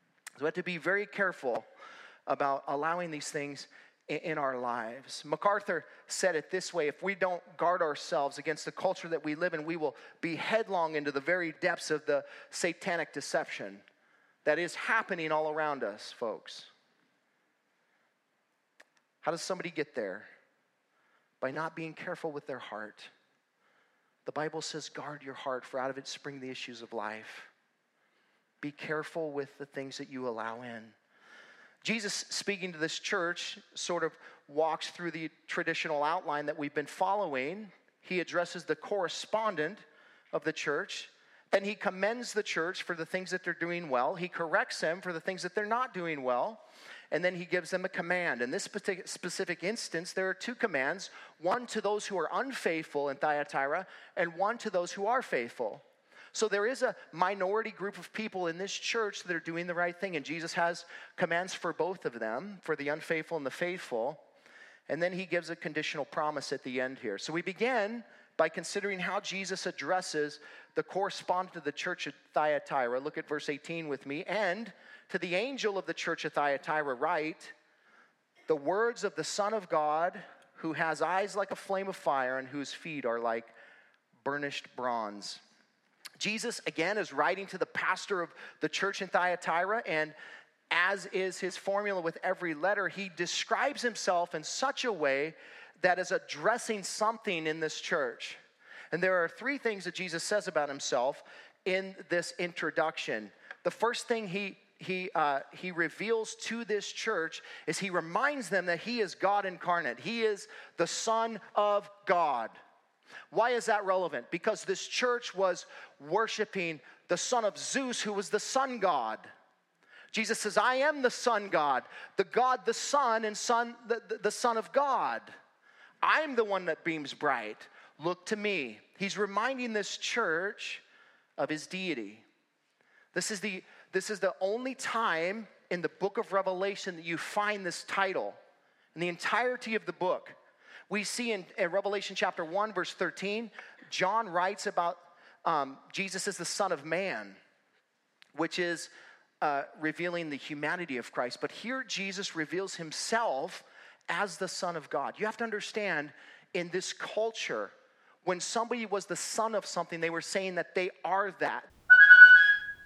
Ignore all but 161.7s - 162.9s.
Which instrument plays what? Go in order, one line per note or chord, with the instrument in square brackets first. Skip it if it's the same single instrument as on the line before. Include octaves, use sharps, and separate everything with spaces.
[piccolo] F#6
G#6
F#6
F#6
G#6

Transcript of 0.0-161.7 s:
So we have to be very careful about allowing these things in our lives. MacArthur said it this way if we don't guard ourselves against the culture that we live in, we will be headlong into the very depths of the satanic deception that is happening all around us, folks. How does somebody get there? By not being careful with their heart. The Bible says, guard your heart, for out of it spring the issues of life. Be careful with the things that you allow in. Jesus, speaking to this church, sort of walks through the traditional outline that we've been following. He addresses the correspondent of the church. Then he commends the church for the things that they're doing well. He corrects them for the things that they're not doing well. And then he gives them a command. In this specific instance, there are two commands one to those who are unfaithful in Thyatira, and one to those who are faithful. So there is a minority group of people in this church that are doing the right thing, and Jesus has commands for both of them, for the unfaithful and the faithful. And then he gives a conditional promise at the end here. So we begin by considering how Jesus addresses the correspondent of the church at Thyatira. Look at verse 18 with me. And to the angel of the church at Thyatira, write the words of the Son of God, who has eyes like a flame of fire and whose feet are like burnished bronze. Jesus, again, is writing to the pastor of the church in Thyatira, and as is his formula with every letter, he describes himself in such a way that is addressing something in this church. And there are three things that Jesus says about himself in this introduction. The first thing he he, uh, he reveals to this church is he reminds them that he is God incarnate. He is the Son of God. Why is that relevant? Because this church was worshiping the son of Zeus, who was the sun god. Jesus says, I am the sun god, the God, the Son, and Son, the, the, the Son of God. I'm the one that beams bright. Look to me. He's reminding this church of his deity. This is the, this is the only time in the book of Revelation that you find this title in the entirety of the book. We see in, in Revelation chapter 1, verse 13, John writes about um, Jesus as the Son of Man, which is uh, revealing the humanity of Christ. But here, Jesus reveals himself as the Son of God. You have to understand in this culture, when somebody was the son of something, they were saying that they are that.